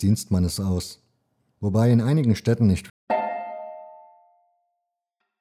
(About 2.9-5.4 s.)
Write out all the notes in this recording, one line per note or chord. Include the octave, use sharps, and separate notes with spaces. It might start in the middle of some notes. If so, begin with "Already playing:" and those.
D#5 F5 A5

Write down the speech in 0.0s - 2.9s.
Dienstmannes aus. Wobei in einigen Städten nicht